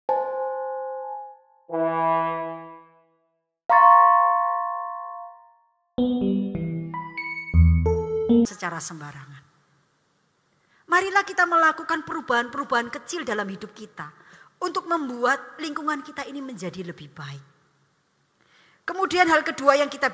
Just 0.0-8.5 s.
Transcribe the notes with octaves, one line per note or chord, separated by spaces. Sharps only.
C5 G#5 A5
E3
F5 A#5 C6 C#6 A6
B3
G3
E3
B5
C#7
E2
A4
A#3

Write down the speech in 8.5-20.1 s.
secara sembarangan. Marilah kita melakukan perubahan-perubahan kecil dalam hidup kita untuk membuat lingkungan kita ini menjadi lebih baik. Kemudian hal kedua yang kita